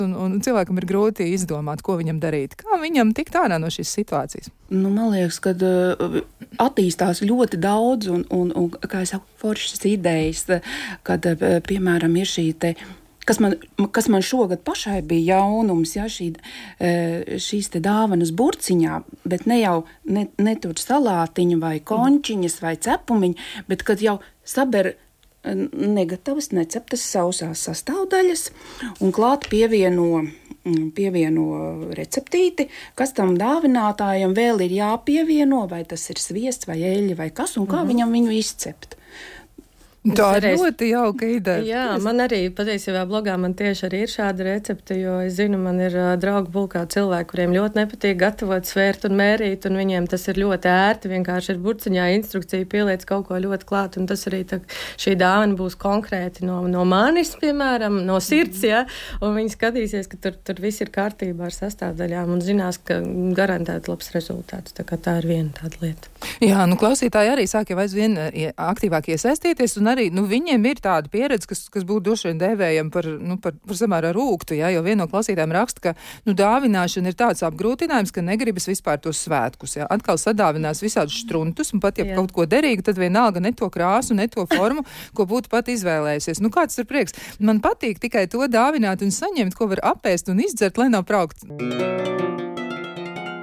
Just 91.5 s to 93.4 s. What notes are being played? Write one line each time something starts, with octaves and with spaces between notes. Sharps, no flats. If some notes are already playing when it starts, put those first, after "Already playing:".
Already playing: D3
B2
D#5
F#3 E5
D4
D5
F3
F3
B3 E5
F5
F3
E5
F3 D#5
F5
G#3 F#5
F5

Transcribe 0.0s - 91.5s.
Un, un cilvēkam ir grūti izdomāt, ko viņam darīt. Kā viņam tikt ārā no šīs situācijas? Nu, man liekas, ka uh, attīstās ļoti daudz, un, un, un kā jau foršas idejas, kad, uh, piemēram, ir šī te kas man, kas man šogad pašai bija jaunums, ja, šī, uh, šīs dāvanas burciņā, bet ne jau ne, ne tur salātiņa vai končiņas vai cepumiņa, bet kad jau saber negatavas, neceptas sausās sastāvdaļas un klāt pievieno, mm, pievieno receptīti, kas tam dāvinātājam vēl ir jāpievieno, vai tas ir sviests vai eļļa vai kas, un kā mm -hmm. viņam viņu izcept. Tā ir reiz... ļoti jauka ideja. Jā, man arī patiesībā blogā man tieši arī ir šāda recepte, jo es zinu, man ir uh, draugi bulkā cilvēki, kuriem ļoti nepatīk gatavot, svērt un mērīt, un viņiem tas ir ļoti ērti. Vienkārši ir burciņā instrukcija pieliec kaut ko ļoti klāt, un tas arī tā, šī dāvana būs konkrēti no, no manis, piemēram, no sirds, ja, un viņi skatīsies, ka tur, tur viss ir kārtībā ar sastāvdaļām un zinās, ka garantēti labs rezultāts. Tā, tā ir viena tāda lieta. Jā, nu klausītāji arī sāk jau aizvien aktīvāk iesaistīties, un arī nu, viņiem ir tāda pieredze, kas, kas būtu droši vien dēvējama par, nu, par, par samērā rūktu, jā, jo viena no klausītājiem raksta, ka nu, dāvināšana ir tāds apgrūtinājums, ka negribas vispār tos svētkus. Jā. Atkal sadāvinās visādus struntus, un pat ja jā. kaut ko derīgu, tad vienalga ne to krāsu, ne to formu, ko būtu pat izvēlējusies. Nu, kāds ir prieks? Man patīk tikai to dāvināt un saņemt, ko var apēst un izdzert, lai nav plaukts,